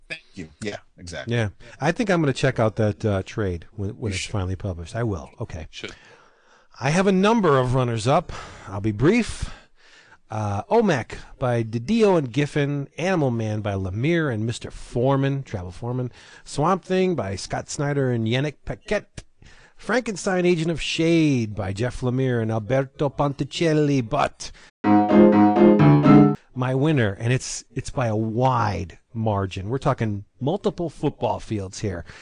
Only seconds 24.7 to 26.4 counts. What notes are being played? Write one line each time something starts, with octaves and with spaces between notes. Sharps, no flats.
G#2
F3 G#3 D#4
G#2
F3 G#3 D#4
D2
D3 G#3 D#4